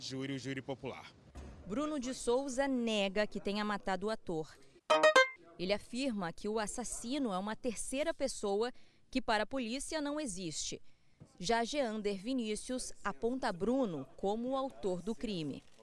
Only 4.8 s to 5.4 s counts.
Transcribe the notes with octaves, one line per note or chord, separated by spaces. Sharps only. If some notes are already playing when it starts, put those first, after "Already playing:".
A#3 D#5
D#3
D#5
C5